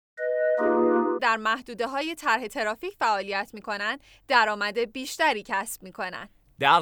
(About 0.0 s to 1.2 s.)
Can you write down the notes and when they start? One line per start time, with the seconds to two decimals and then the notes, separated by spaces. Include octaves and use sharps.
0.18 B4 D#5
0.59 A#3 D#4 F4 G4 G#4 B4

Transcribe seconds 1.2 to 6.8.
در محدوده های طرح ترافیک فعالیت می‌کنند درآمد بیشتری کسب می‌کنند. در